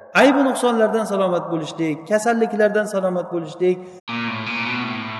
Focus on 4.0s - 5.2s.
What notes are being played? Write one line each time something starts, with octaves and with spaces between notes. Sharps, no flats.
A#2
A2
A#2
B2
A2